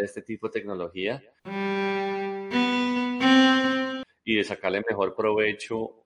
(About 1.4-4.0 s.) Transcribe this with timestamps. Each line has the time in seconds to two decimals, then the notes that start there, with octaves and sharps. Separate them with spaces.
1.48 G3
2.52 B3
3.20 C4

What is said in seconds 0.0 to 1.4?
de este tipo de tecnología